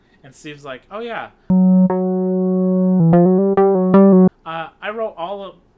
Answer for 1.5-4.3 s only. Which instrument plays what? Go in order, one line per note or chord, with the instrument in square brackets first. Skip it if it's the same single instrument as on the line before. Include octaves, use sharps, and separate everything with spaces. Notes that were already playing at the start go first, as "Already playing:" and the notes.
Already playing: [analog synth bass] F#3
F#3
E3
F3
F#3
G3
G3
F#3
G3
F#3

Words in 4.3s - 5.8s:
uh, I wrote all of